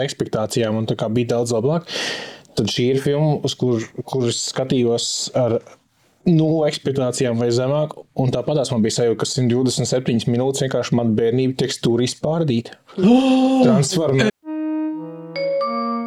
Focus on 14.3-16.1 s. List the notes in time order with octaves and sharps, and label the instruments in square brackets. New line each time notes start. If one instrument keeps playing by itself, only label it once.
[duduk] D#4
E3
[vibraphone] C#5
[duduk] A#3 [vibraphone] D6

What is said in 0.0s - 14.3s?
ekspektācijām un bija daudz labāk. Tad šī ir filma, uz kur, kuras skatījos ar nulli ekspektācijām vai zemāk. Tāpat man bija sajūta, ka 127 minūtes vienkārši man bērnība tekstūra izpārdīta. Transformers.